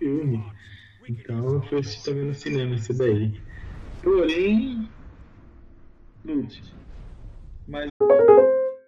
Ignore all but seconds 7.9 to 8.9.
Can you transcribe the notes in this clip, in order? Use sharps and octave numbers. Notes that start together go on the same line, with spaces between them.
G#4
C#5
A#4
G#4
C5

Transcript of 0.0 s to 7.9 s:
filme. Então eu fui assistir também no cinema isso daí. Porém, Lute, mais